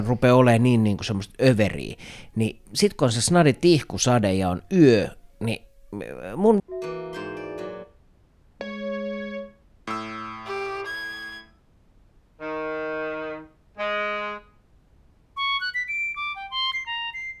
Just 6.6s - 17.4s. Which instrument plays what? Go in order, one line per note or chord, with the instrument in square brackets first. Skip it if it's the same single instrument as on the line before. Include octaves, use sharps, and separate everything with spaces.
[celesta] F#4 E5
[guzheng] E3 A#3
G#2 C5 C6
D5
A#2 F#3
[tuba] G#3 [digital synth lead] C#5
[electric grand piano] A2 E6
[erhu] G4
G#6
[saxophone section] D#3
G#3
[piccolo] C#6
F#6
B6
D7
D6
G5
C6
C7
A#5
C7